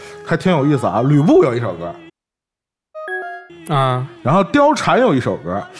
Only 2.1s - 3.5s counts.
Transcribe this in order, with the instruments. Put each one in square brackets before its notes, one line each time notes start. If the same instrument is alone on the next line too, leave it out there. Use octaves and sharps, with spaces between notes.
[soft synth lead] D#5
[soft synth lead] F#4 [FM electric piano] G#6
[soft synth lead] F5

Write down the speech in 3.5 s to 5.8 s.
啊，然后貂蝉有一首歌，